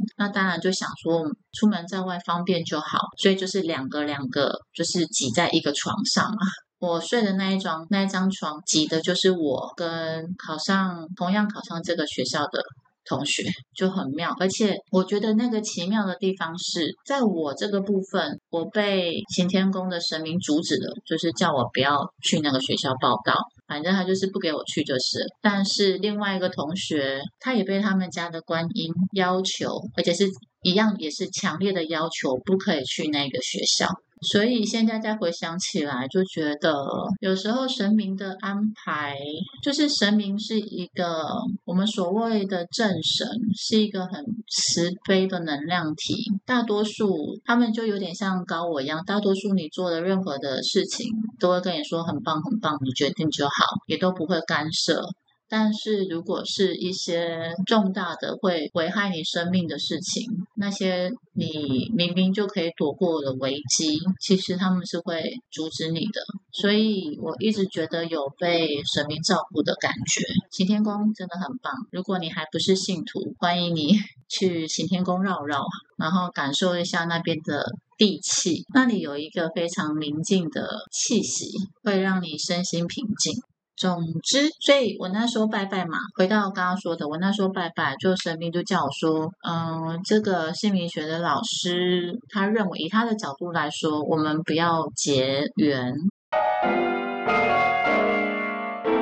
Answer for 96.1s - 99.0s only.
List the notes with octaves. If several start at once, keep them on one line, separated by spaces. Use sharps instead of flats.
D5 D#5 F#5 G#5 A5
G3 B3 F4
E1 A#3 A4 F5 D#6 D#7
F#4 C#5 F5 F#5
G#3 A#3 D4 C#5 E5 F5
A3 A#3 C4 E4 A4 A#4